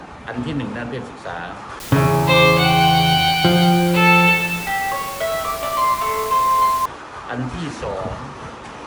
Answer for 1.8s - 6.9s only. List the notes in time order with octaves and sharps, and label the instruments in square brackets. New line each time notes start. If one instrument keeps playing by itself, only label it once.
[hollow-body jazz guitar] E2 C#3
[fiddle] C5 D6
F#5 G5
[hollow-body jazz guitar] F3
[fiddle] A4
[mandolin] G4
C#5
E5
D6
D5
C6
A3
C5
C6